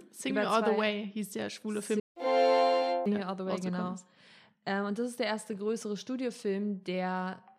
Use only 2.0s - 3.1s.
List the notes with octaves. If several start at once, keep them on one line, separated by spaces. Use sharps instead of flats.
C4 F4 A4 F5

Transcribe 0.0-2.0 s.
Mm, Sing Me All the Way hieß der schwule Film.